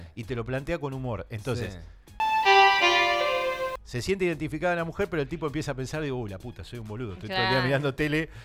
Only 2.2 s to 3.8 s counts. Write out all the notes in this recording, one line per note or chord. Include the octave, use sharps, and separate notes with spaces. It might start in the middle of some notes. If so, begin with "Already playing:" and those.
Already playing: A5
G4 B5
F4 D5
C5